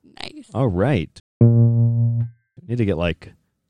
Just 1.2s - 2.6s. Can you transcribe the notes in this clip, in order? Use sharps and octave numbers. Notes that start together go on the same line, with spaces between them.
A#2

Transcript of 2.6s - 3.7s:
Need to get like